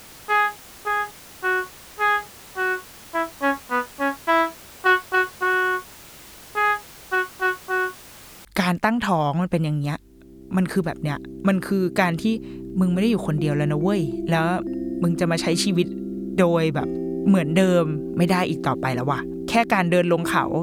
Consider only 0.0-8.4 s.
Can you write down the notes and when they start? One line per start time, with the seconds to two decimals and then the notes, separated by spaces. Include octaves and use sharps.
0.29 G#4
0.86 G#4
1.43 F#4
2.00 G#4
2.57 F#4
3.14 E4
3.42 C#4
3.71 B3
4.00 C#4
4.28 E4
4.85 F#4
5.13 F#4
5.42 F#4
6.56 G#4
7.12 F#4
7.41 F#4
7.69 F#4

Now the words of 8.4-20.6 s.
การตั้งท้องมันเป็นอย่างเงี้ยมันคือแบบเนี้ยมันคือการที่มึงไม่ได้อยู่คนเดียวแล้วนะเว้ย แล้วมึงจะมาใช้ชีวิตโดยแบบเหมือนเดิมไม่ได้อีกต่อไปแล้วว่ะ แค่การเดินลงเขา